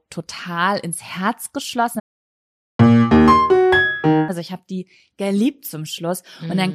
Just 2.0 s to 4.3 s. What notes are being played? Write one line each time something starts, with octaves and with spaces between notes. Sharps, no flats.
A#2
D#2
C6
F#4
G#6
D#3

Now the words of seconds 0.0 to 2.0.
total ins Herz geschlossen.